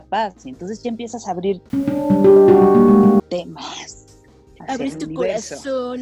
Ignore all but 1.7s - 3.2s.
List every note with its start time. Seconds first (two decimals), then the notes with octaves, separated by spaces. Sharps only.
1.73 C#4
1.88 D4
2.10 G3
2.24 G4
2.36 D#5
2.48 F#4
2.62 G3
2.75 A#3
2.88 G#3
3.03 G3